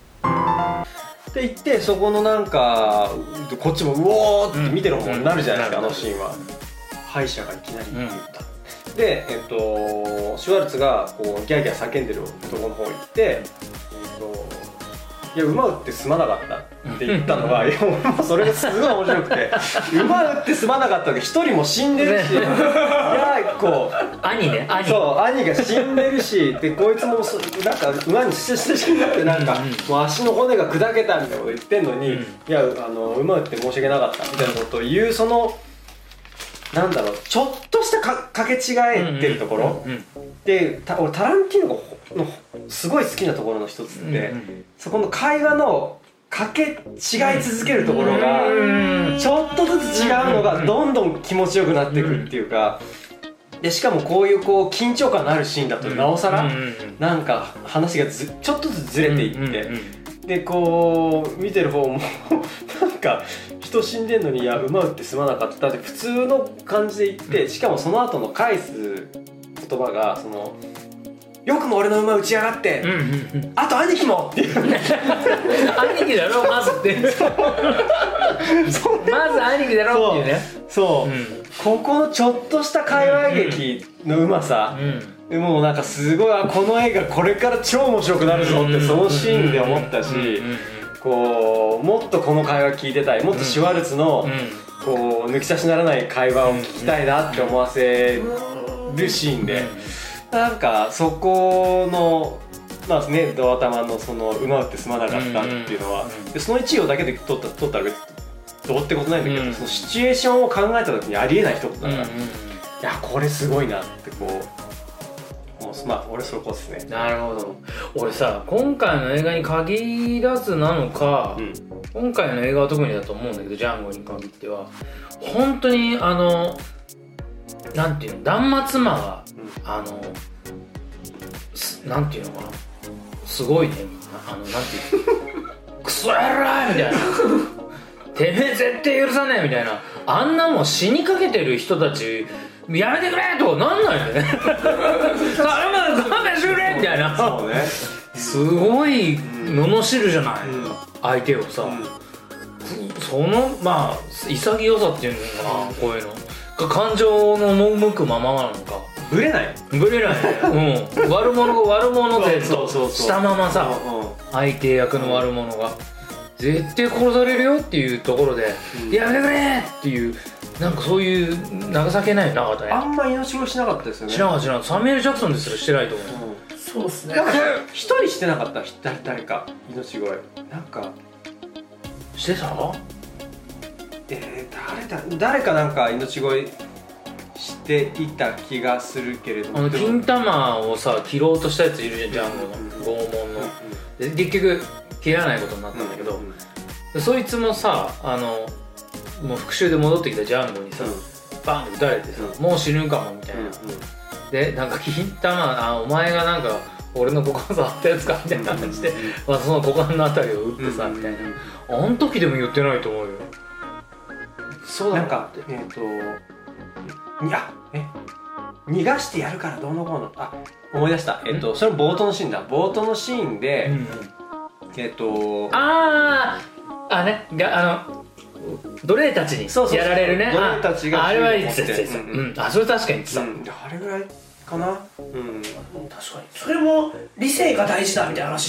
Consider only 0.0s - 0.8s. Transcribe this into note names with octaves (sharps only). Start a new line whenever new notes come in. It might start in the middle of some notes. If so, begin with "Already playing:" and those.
F2 C3 E3 C6
B5
A5
F5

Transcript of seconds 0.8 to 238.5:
って言ってそこのなんかこっちもうおーって見てる方になるじゃないですか、うん。あのシーンは。敗者がいきなり言った、でえっとシュワルツがこうギャーギャー叫んでるところの方行って、えっといや馬打ってすまなかったって言ったのが、いや俺もそれがすごい面白くて馬打ってすまなかったわけ一人も死んでるし、ね。いやこう兄ね兄。そう兄が死んでるしでこいつもそなんか馬にしてしてしってなんか、うんうんもう足の骨が砕けたみたいなこと言ってんのに、うん。いやあの馬打って申し訳なかったみたいなことを言うそのなんだろうちょっとしたかかけ違えてるところ、うんうんでた俺タランティーノのすごい好きなところの一つって、そこの会話のかけ違い続けるところが、うんちょっとずつ違うのがどんどん気持ちよくなってくるっていうか、でしかもこういうこう緊張感のあるシーンだとなおさら、なんか話がずちょっとずつずれていって、でこう見てる方もなんか人死んでんのにいや馬打ってすまなかったって普通の感じで言って、しかもその後の返す言葉がそのよくも俺の馬打ちやがって、うんうんうん。あと兄貴も。兄貴だろまずって。まず兄貴だろっていうね。そう、う。ん。ここのちょっとした会話劇のうまさ、うんもうなんかすごいあこの映画これから超面白くなるぞってそのシーンで思ったしうんうんうん。こうもっとこの会話聞いてたい。もっとシュワルツのこう抜き差しならない会話を聞きたいなって思わせるシーンでなんかそこの まあねドア玉のその馬打ってすまなかったっていうのはうんうんでその1位をだけで取った取ったら どうってことないんだけど、うんそのシチュエーションを考えた時にありえない一言だから、うんうんいやこれすごいなってこうもうまあ俺そこですね。なるほど。俺さ今回の映画に限らずなのか、うん。今回の映画は特にだと思うんだけどジャンゴに限っては。本当にあのなんていうの断末魔が、あのすなんていうのかな。すごいね。あのなんていうの。クソ野郎みたいな。てめえ絶対許さねえみたいな。あんなもん死にかけてる人たちやめてくれとかなんないんだよね。頼む勘弁してくれみたいな。そうね。すごい罵るじゃない、相手をさ、そのまあ潔さっていうのかな、こういうのが感情の赴くままなのか。ぶれない？ぶれない。ね、 うん、悪者が悪者でとそうそうそう。したままさ。うんうん。相手役の悪者が。絶対殺されるよっていうところで、うん。やめてくれっていうなんかそういう情けないなかったね。あんま命乞いしなかったですよね。知らんか知らんサミュエル・ジャクソンですらしてないと思う。うん。そうっすね。なんか一人してなかった？誰誰か。命乞い。なんか。してた？えー、誰だ誰かなんか命乞いしていた気がするけれども。あの金玉をさ切ろうとしたやついるじゃんジャンゴのうん。拷問の。で結局切らないことになったんだけど、うんでそいつもさあのもう復讐で戻ってきたジャンゴにさ、バンって撃たれてさ、うもう死ぬかもみたいな、でなんか金玉あお前がなんか俺の股間触ったやつかみたいな感じで、まあ、その股間のあたりを打ってさ、うんみたいな。あん時でも言ってないと思うよそうだなんかえっ、とにあえ逃がしてやるからどうのこうの。あ思い出した。えっ、とそれも冒頭のシーンだ。冒頭のシーンで、うんえっ、とあーあねがあの奴隷たちにそうそうそう。やられるね。奴隷たちがああれは言ってた言って。たうんうん。あそれ確かに言ってた、うん、あれぐらいかな？うん。確かに。それも理性が大事だみたいな話。